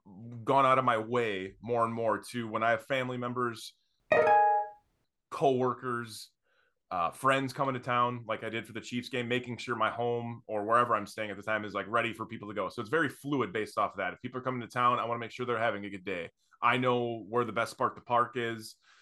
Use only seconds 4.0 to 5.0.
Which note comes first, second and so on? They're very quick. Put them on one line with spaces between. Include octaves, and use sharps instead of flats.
D#5 A#4 A4 G#5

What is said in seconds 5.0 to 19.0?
coworkers, uh, friends coming to town, like I did for the Chiefs game, making sure my home or wherever I'm staying at the time is like ready for people to go. So it's very fluid based off of that. If people are coming to town, I want to make sure they're having a good day. I know where the best spot to park is,